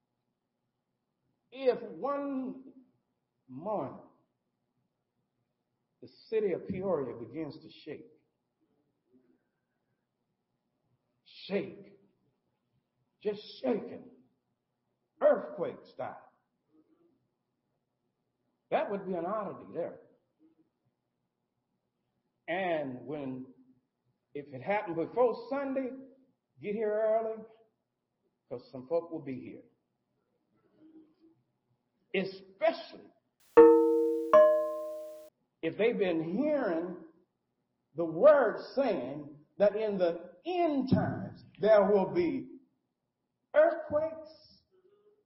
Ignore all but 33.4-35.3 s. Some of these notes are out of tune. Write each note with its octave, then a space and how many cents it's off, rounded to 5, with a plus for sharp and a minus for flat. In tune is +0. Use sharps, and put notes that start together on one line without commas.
E4 -20 A#4 +0
D#5 -20 C6 +10